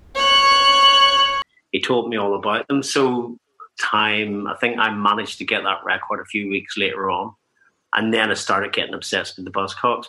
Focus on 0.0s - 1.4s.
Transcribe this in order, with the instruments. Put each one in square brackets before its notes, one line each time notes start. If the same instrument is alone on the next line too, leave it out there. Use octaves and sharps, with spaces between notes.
[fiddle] C#5 F#6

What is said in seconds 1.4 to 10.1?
he told me all about them. So time. I think I managed to get that record a few weeks later on. And then I started getting obsessed with the Buzzcocks.